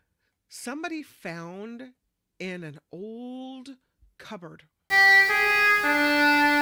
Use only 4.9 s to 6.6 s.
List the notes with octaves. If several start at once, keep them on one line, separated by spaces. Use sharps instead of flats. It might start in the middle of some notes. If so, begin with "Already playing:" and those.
Already playing: G4
G#4
D4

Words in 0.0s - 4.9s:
Somebody found in an old cupboard,